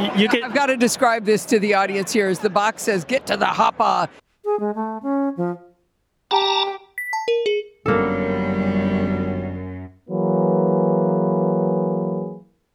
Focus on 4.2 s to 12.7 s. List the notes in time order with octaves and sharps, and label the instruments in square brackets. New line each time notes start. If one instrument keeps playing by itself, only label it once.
[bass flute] G#4
G#3
A3
C#4
F3
[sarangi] G4 [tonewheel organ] A5 A#5
[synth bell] B6
A5
A#4
G#4
[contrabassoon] G1 [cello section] F#2 [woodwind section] G3 [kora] A#3 A4
[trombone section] E3 F#3 A#3 G#4 B4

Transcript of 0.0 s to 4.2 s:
you can. I've got to describe this to the audience here as the box says, get to the hoppa.